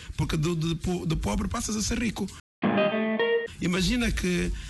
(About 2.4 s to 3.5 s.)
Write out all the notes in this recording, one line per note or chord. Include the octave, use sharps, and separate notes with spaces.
G2 A#2 D3 G#3
G4 D#5
A3
A#4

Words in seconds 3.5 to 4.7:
Imagina que